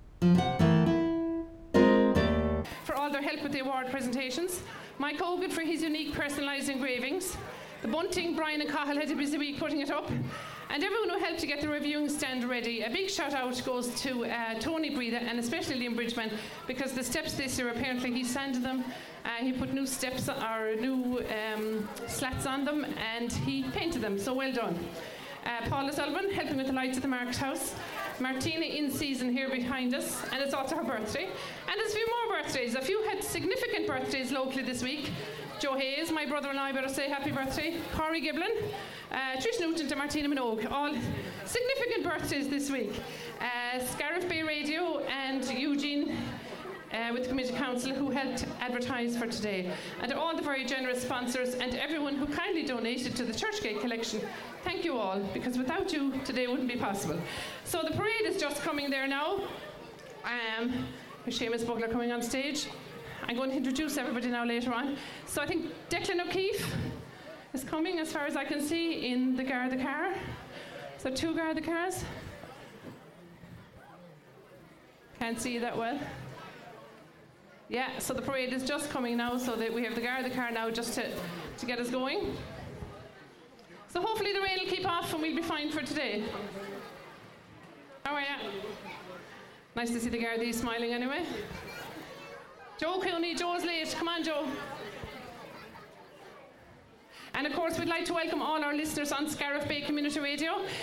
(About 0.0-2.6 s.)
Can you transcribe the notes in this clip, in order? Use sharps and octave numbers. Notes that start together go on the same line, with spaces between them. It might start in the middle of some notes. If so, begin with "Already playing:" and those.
F3
C3 F#5
D#3 E3 A3
E4
G#3 C4 F4 A#4 D#5
D#2 A3 D5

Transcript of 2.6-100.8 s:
for all their help with the award presentations, Mike Hogan for his unique personalised engravings, the bunting Brian and Cahill had a busy week putting it up, and everyone who helped to get the reviewing stand ready. A big shout out goes to uh, Tony Breda and especially Liam Bridgman because the steps this year apparently he sanded them, uh, he put new steps or new um, slats on them, and he painted them. So well done. Uh, Paula Sullivan helping with the lights at the Market House. Martina in season here behind us, and it's also her birthday. And there's a few more birthdays. A few had significant birthdays locally this week. Joe Hayes, my brother and I better say happy birthday. Corey Giblin, uh, Trish Newton to Martina Minogue. All significant birthdays this week. Uh, Scariff Bay Radio and Eugene uh, with the Committee Council who helped advertise for today, and all the very generous sponsors and everyone who kindly donated to the Churchgate collection. Thank you all, because without you, today wouldn't be possible. So the parade is just coming there now. Um, with Seamus Bugler coming on stage. I'm going to introduce everybody now later on. So I think Declan O'Keefe is coming, as far as I can see, in the Garda car. So two Garda cars. Can't see that well. Yeah, so the parade is just coming now, so that we have the Garda car now just to, to get us going. So hopefully the rain will keep off and we'll be fine for today. How are you? Nice to see the Gardaí smiling anyway. Joe Cooney, Joe's late. Come on, Joe. And of course, we'd like to welcome all our listeners on Scariff Bay Community Radio